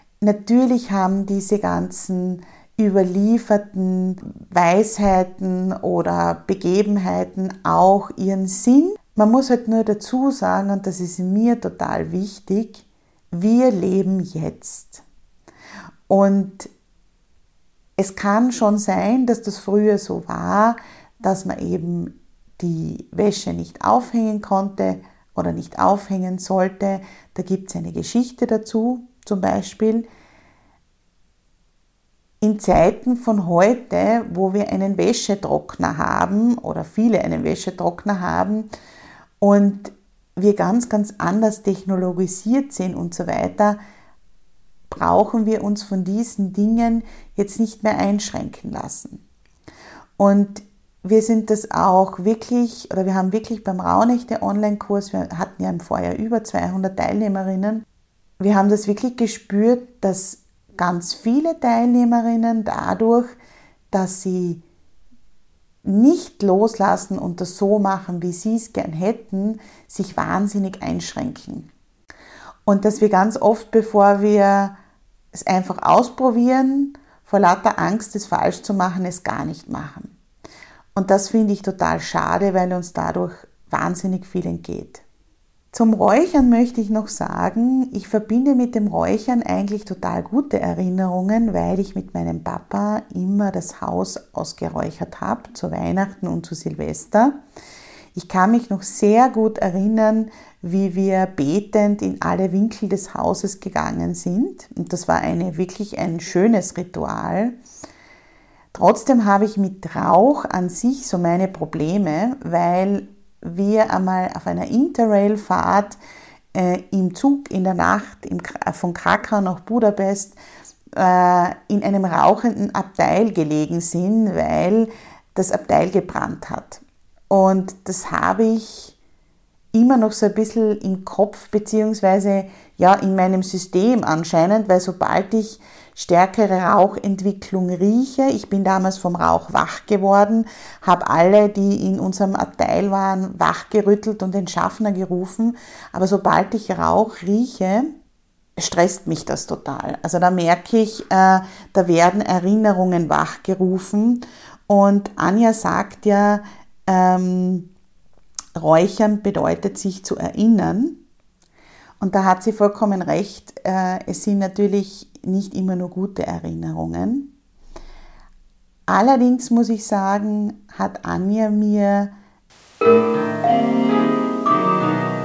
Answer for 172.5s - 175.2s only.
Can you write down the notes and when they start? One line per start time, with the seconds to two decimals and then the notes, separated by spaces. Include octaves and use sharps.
172.81 A2 D4 E4 A#4
173.14 D#3
173.44 G3 A#3 C4 F5
173.89 D#4 E4 G#4
174.46 D#3 F#3 D#4 E4 D6
174.80 B2 D#4 A#4